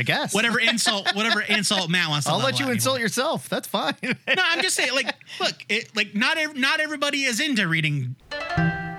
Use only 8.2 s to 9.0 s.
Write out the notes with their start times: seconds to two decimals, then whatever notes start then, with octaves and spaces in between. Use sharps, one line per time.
8.31 D4
8.40 E4
8.49 F4
8.57 E3 G4